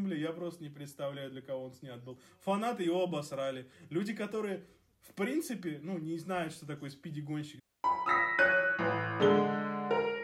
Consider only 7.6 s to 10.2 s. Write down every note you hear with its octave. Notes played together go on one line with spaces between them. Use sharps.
B5
D#6 E6 A#6 B6
C#5 F#6 D#7
A1
D3 G#3 G7
A#4